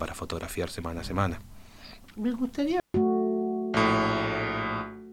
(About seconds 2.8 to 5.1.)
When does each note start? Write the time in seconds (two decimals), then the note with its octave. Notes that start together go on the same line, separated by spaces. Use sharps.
2.94 A3 F#4
3.74 A#1 A2